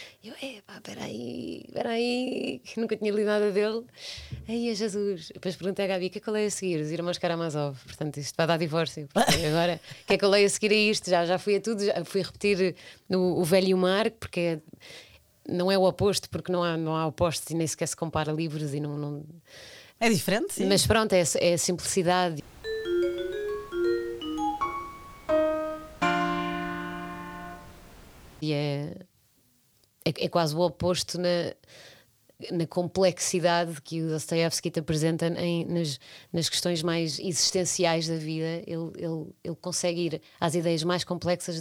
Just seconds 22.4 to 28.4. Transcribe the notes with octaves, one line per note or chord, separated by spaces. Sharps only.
A4
F4
C#5
F#4
G#4
C#6
F4
A#4
D#4
G#5
C#6
D#4
F3 D4 F5 C6 F6 D7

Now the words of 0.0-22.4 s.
E eu, epá, peraí, peraí, nunca tinha lido nada dele. Aí, Jesus. Depois perguntei à Gabi, o que é que eu leio a seguir? Os Irmãos Karamazov. Portanto, isto vai dar divórcio. agora, o que é que eu leio a seguir a isto? Já, já fui a tudo, já fui repetir no, o Velho Mar, porque é, não é o oposto, porque não há, não há opostos e nem sequer se compara livros e não... não... É diferente, sim. Mas pronto, é, é a simplicidade